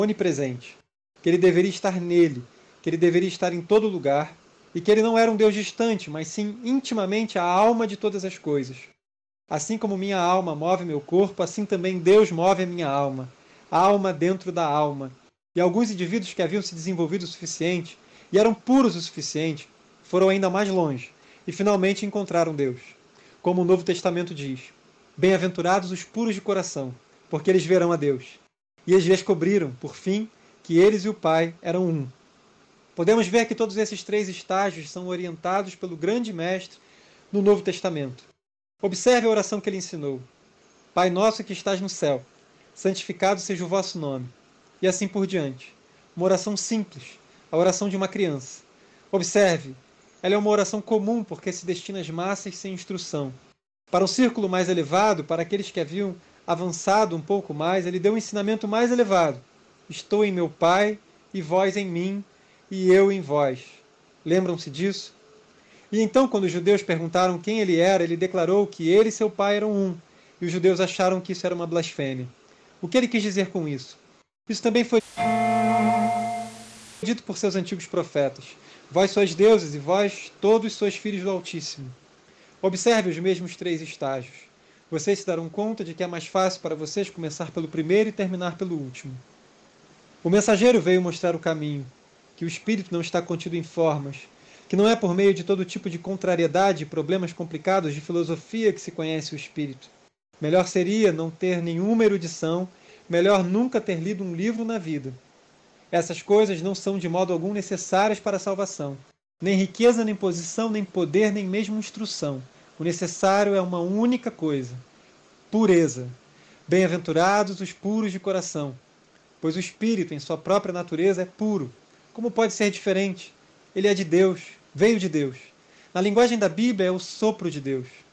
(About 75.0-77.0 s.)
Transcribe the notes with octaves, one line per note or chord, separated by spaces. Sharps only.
A#2 A3 F5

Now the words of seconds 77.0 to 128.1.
dito por seus antigos profetas. Vós sois deuses e vós todos sois filhos do Altíssimo. Observe os mesmos três estágios vocês se darão conta de que é mais fácil para vocês começar pelo primeiro e terminar pelo último. O mensageiro veio mostrar o caminho, que o espírito não está contido em formas, que não é por meio de todo tipo de contrariedade e problemas complicados de filosofia que se conhece o espírito. Melhor seria não ter nenhuma erudição, melhor nunca ter lido um livro na vida. Essas coisas não são de modo algum necessárias para a salvação. Nem riqueza, nem posição, nem poder, nem mesmo instrução o necessário é uma única coisa: pureza. Bem-aventurados os puros de coração, pois o espírito, em sua própria natureza, é puro. Como pode ser diferente? Ele é de Deus, veio de Deus. Na linguagem da Bíblia, é o sopro de Deus.